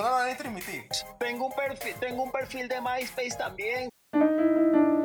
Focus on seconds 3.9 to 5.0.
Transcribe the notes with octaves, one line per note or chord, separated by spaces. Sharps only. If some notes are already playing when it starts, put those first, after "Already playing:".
D4
D#4
E4
E4
D4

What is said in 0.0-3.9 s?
¿Por dónde lo van a transmitir? Tengo un perfil, tengo un perfil de MySpace también,